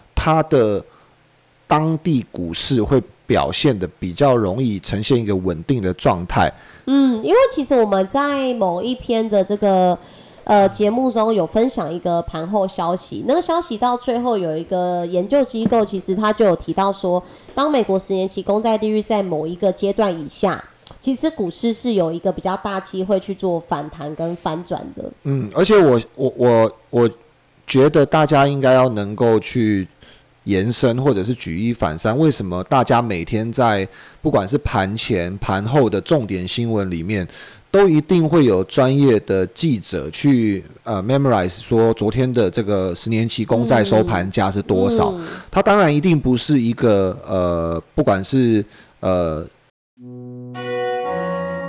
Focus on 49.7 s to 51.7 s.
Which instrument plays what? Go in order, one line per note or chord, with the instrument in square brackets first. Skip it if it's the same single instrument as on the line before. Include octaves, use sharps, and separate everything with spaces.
[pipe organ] B2
[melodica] F#4 [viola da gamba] B4
[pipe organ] E2 A#5 [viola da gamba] F3 [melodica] C#4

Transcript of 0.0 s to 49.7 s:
它的当地股市会表现的比较容易呈现一个稳定的状态。嗯，因为其实我们在某一篇的这个。呃，节目中有分享一个盘后消息，那个消息到最后有一个研究机构，其实他就有提到说，当美国十年期公债利率在某一个阶段以下，其实股市是有一个比较大机会去做反弹跟反转的。嗯，而且我我我我觉得大家应该要能够去延伸或者是举一反三，为什么大家每天在不管是盘前盘后的重点新闻里面。都一定会有专业的记者去呃 memorize 说昨天的这个十年期公债收盘价是多少？它当然一定不是一个呃，不管是呃